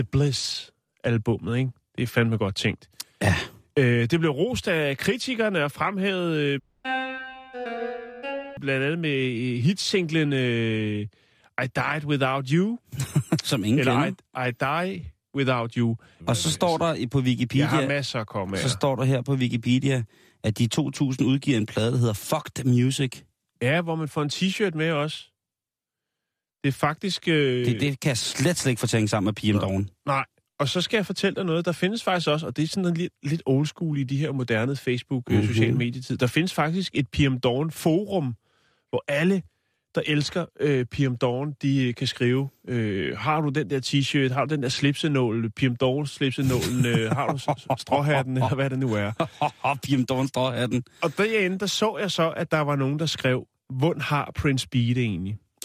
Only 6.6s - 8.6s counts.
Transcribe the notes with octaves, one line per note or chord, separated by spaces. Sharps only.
C4
B3
A#3
B3
C#4